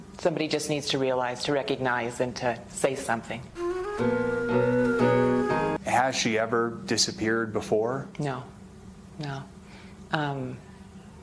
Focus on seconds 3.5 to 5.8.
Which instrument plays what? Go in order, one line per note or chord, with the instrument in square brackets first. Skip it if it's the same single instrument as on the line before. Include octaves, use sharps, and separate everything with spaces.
[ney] F4
F#4
G#4
[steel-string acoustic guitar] A#2 F3 B3 [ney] A#4
[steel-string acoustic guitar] B2 F#3 B3
[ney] B4
A#4
[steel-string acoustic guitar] B2 F#3 B3 D4 [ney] G#4
[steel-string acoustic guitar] F2 D#3 G#3 D#4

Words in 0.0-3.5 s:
Somebody just needs to realize, to recognize, and to say something.